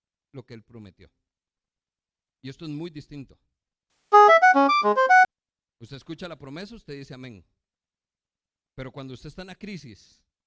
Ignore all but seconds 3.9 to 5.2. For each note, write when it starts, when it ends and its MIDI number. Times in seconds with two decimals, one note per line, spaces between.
4.13 4.27 68
4.28 4.37 76
4.42 4.51 78
4.55 4.67 61
4.69 4.81 86
4.84 4.92 56
4.96 5.06 72
5.09 5.23 78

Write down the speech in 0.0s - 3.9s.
lo que Él prometió. Y esto es muy distinto.